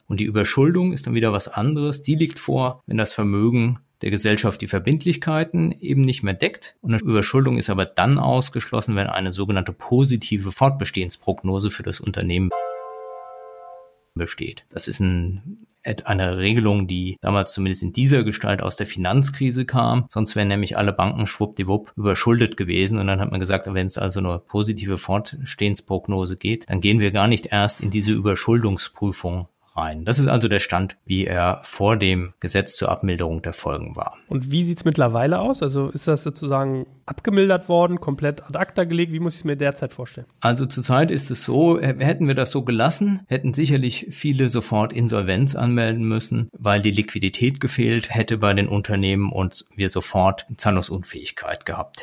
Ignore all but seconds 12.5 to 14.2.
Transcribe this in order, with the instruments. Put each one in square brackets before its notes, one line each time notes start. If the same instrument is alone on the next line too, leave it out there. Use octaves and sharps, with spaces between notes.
[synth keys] A4 C5 F5 F#5 C6 E6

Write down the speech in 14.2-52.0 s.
besteht. Das ist ein, eine Regelung, die damals zumindest in dieser Gestalt aus der Finanzkrise kam. Sonst wären nämlich alle Banken schwuppdiwupp überschuldet gewesen. Und dann hat man gesagt, wenn es also eine positive Fortstehensprognose geht, dann gehen wir gar nicht erst in diese Überschuldungsprüfung rein. Das ist also der Stand, wie er vor dem Gesetz zur Abmilderung der Folgen war. Und wie sieht's mittlerweile aus? Also ist das sozusagen abgemildert worden, komplett ad acta gelegt? Wie muss ich es mir derzeit vorstellen? Also zurzeit ist es so, hätten wir das so gelassen, hätten sicherlich viele sofort Insolvenz anmelden müssen, weil die Liquidität gefehlt hätte bei den Unternehmen und wir sofort Zahlungsunfähigkeit gehabt